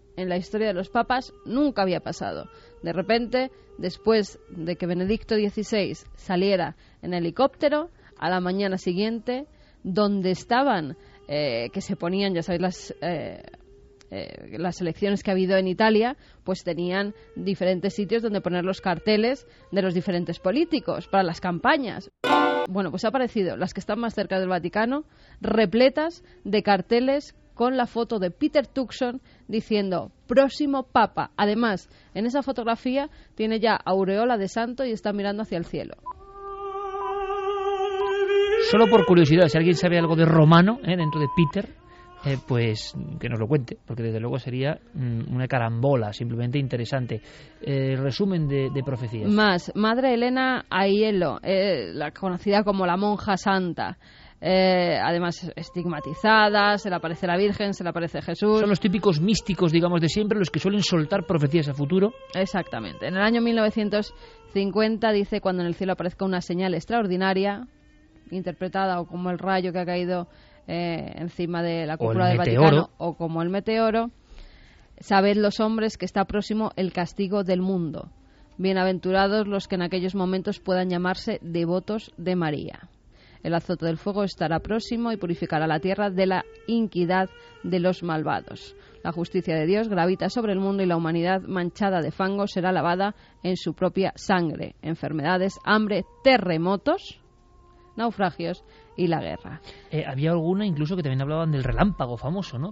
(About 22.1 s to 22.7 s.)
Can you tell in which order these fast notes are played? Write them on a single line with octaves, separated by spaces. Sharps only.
B4 F4 D4 F#5